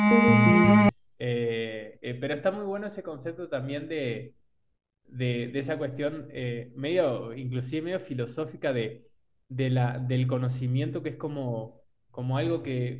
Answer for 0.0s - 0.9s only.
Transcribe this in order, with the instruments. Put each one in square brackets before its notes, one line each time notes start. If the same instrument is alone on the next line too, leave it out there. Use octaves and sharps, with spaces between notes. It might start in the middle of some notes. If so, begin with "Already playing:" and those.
Already playing: [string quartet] G#3
[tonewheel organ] A#3
A#2
F3
A2